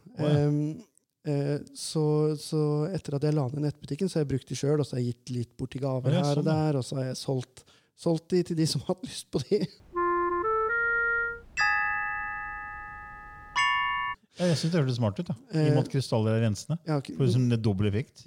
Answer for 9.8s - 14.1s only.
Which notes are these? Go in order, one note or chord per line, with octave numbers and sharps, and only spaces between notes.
F4
F4
A4
A#4
G#5 D#6 G#6 A6 B6 E7
B5 C#6 A6 C7 C#7 F7